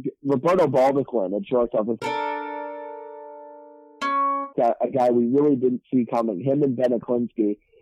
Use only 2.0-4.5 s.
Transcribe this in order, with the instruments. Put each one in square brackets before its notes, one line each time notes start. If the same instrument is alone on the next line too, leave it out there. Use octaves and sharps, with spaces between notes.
[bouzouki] D4 A4 A#4
[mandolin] C#4